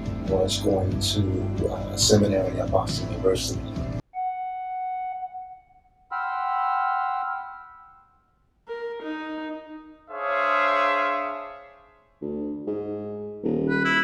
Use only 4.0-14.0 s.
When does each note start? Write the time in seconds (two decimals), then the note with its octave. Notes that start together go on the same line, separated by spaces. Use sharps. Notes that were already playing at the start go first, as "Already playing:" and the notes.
4.15 F#5
6.12 F#5 G5 B5 C6 E6 F6
8.68 A#4
9.03 D#4
10.11 D4 G#4 C5 C#5 E5 F5
12.21 D2
12.67 G#2
13.43 D#1
13.70 B4
13.85 E4